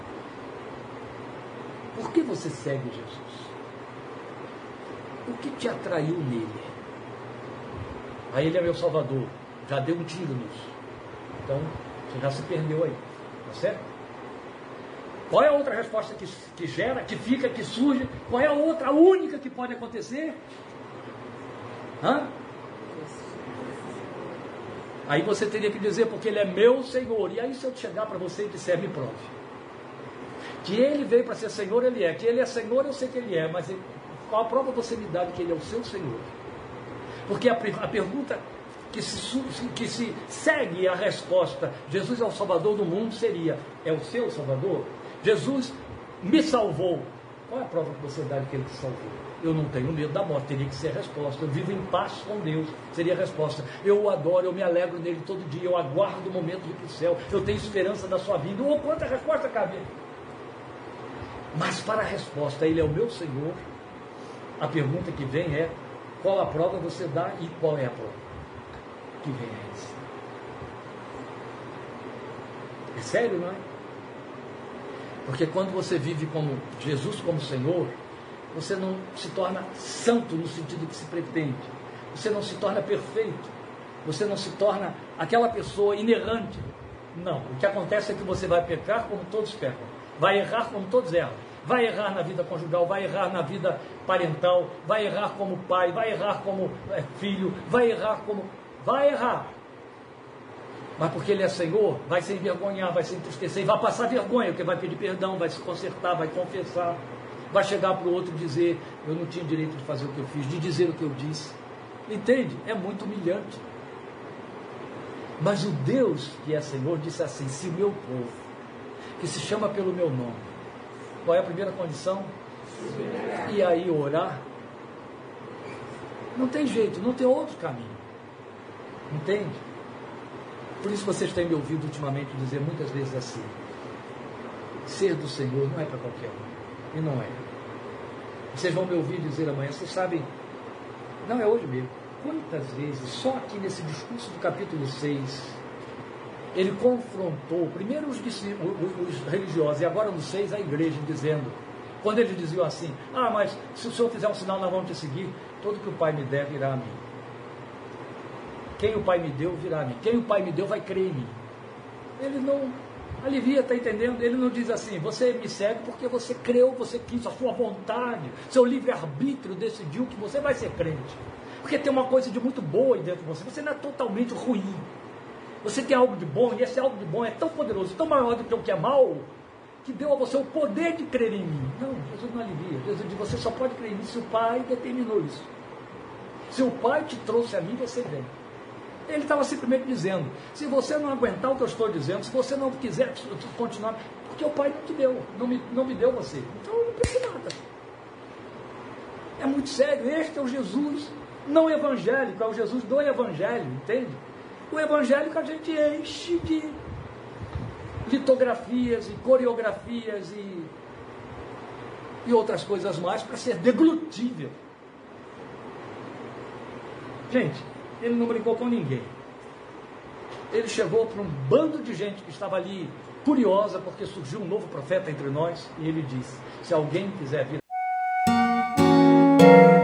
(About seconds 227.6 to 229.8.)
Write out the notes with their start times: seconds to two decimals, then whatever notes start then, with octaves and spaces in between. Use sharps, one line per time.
227.70 F#5
228.27 A#3
228.77 E3 A#3 C#4 F#4
229.39 E3 F#3 A#4 B4 D#5 F5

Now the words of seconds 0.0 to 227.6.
Por que você segue Jesus? O que te atraiu nele? Aí ele é meu salvador, já deu um tiro nisso. Então, você já se perdeu aí, tá certo? Qual é a outra resposta que, que gera, que fica, que surge? Qual é a outra, a única que pode acontecer? Hã? Aí você teria que dizer, porque ele é meu Senhor. E aí, se eu chegar para você e disser, me prove. Que ele veio para ser Senhor, ele é. Que ele é Senhor, eu sei que ele é. Mas ele, qual a prova você me dá de que ele é o seu Senhor? Porque a, a pergunta que se, que se segue a resposta, Jesus é o Salvador do mundo, seria: é o seu Salvador? Jesus me salvou. Qual é a prova que você dá de que ele te salvou? Eu não tenho medo da morte, teria que ser a resposta. Eu vivo em paz com Deus, seria a resposta. Eu o adoro, eu me alegro nele todo dia, eu aguardo o momento de ir para o céu, eu tenho esperança da sua vida. Ou quanta resposta cabe? Mas para a resposta, ele é o meu Senhor, a pergunta que vem é: qual a prova você dá e qual é a prova que vem a essa? É sério, não é? Porque quando você vive como Jesus como Senhor, você não se torna santo no sentido que se pretende. Você não se torna perfeito. Você não se torna aquela pessoa inerrante. Não. O que acontece é que você vai pecar como todos pecam. Vai errar como todos erram. Vai errar na vida conjugal, vai errar na vida parental, vai errar como pai, vai errar como é, filho, vai errar como. Vai errar. Mas porque ele é Senhor, vai se envergonhar, vai se entristecer, vai passar vergonha, porque vai pedir perdão, vai se consertar, vai confessar, vai chegar para o outro e dizer: Eu não tinha direito de fazer o que eu fiz, de dizer o que eu disse. Entende? É muito humilhante. Mas o Deus que é Senhor disse assim: Se meu povo, que se chama pelo meu nome, qual é a primeira condição? E aí orar. Não tem jeito, não tem outro caminho. Entende? Por isso vocês têm me ouvido ultimamente dizer muitas vezes assim: ser do Senhor não é para qualquer um. E não é. Vocês vão me ouvir dizer amanhã, vocês sabem, não é hoje mesmo. Quantas vezes, só aqui nesse discurso do capítulo 6, ele confrontou primeiro os, os, os religiosos e agora no 6 a igreja, dizendo, quando eles diziam assim, ah, mas se o senhor fizer um sinal, nós vamos te seguir, tudo que o Pai me der virá a mim. Quem o Pai me deu virá a mim. Quem o Pai me deu vai crer em mim. Ele não alivia, está entendendo? Ele não diz assim, você me segue porque você creu, você quis, a sua vontade, seu livre-arbítrio decidiu que você vai ser crente. Porque tem uma coisa de muito boa aí dentro de você, você não é totalmente ruim. Você tem algo de bom, e esse algo de bom é tão poderoso, tão maior do que o que é mal, que deu a você o poder de crer em mim. Não, Jesus não alivia. Jesus diz, você só pode crer em mim se o Pai determinou isso. Se o Pai te trouxe a mim, você vem. Ele estava simplesmente dizendo: se você não aguentar o que eu estou dizendo, se você não quiser continuar, porque o Pai não te deu, não me, não me deu você. Então eu não preciso nada. É muito sério. Este é o Jesus não evangélico, é o Jesus do Evangelho, entende? O evangélico a gente enche de litografias e coreografias e, e outras coisas mais para ser deglutível. Gente, ele não brincou com ninguém. Ele chegou para um bando de gente que estava ali curiosa, porque surgiu um novo profeta entre nós, e ele disse: Se alguém quiser vir